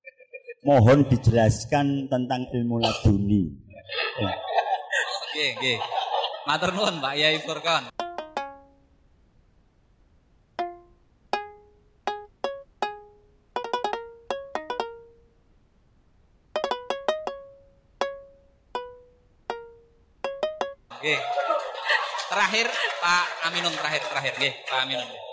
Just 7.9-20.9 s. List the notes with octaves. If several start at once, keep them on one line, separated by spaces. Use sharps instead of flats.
F4
D#4
C#4
F4
G#4
G#4
C#5
G#4
B4
A#4
B4
G#4
A#4
C#5
D#4
B4
A#4
D#5
C#5
B4
C#5
D#5
C#5
C#5
B4
A#4
C#5
D#5
C#5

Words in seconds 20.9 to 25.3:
Oke. Terakhir Pak Aminun terakhir terakhir nggih, Pak Aminun.